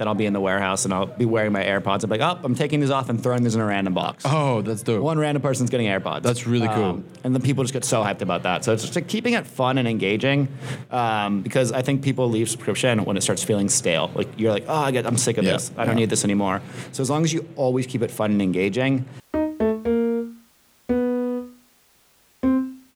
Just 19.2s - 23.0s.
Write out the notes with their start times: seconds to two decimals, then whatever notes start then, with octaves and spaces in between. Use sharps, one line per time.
19.34 D#4
19.60 A3
19.85 A#3
20.89 B3
22.43 C4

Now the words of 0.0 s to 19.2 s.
And I'll be in the warehouse and I'll be wearing my AirPods. I'm like, oh, I'm taking these off and throwing these in a random box. Oh, that's dope. One random person's getting AirPods. That's really cool. Um, and then people just get so hyped about that. So it's just like keeping it fun and engaging um, because I think people leave subscription when it starts feeling stale. Like you're like, oh, I get, I'm sick of Yeah, this. I don't yeah. need this anymore. So as long as you always keep it fun and engaging,